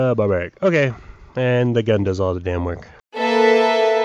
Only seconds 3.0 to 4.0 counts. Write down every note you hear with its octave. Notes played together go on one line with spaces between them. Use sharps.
A#3 A4 B4 E5